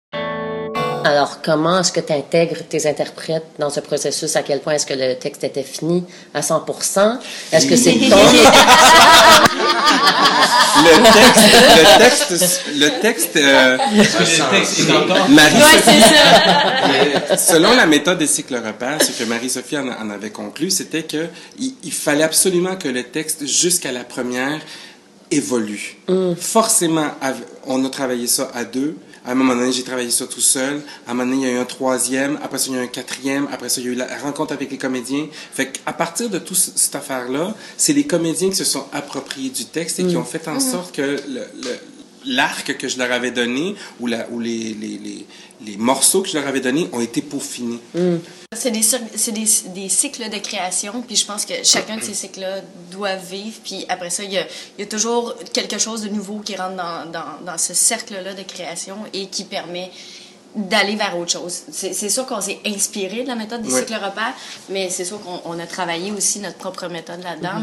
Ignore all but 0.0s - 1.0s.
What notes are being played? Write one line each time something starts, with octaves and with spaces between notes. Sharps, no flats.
E2 A2 A3 D5 C#6
D3 E3 A#3 C#4 D4 F#4 C#5 C#6